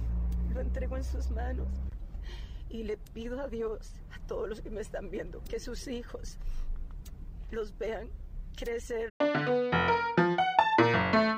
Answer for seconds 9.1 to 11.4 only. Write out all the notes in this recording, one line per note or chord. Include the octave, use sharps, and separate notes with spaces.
D4
D3
B3
F1
A#4
F3
F#5
A5
A#2
F#1
A3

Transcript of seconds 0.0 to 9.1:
Lo entrego en sus manos. Y le pido a Dios, a todos los que me están viendo, que sus hijos los vean crecer,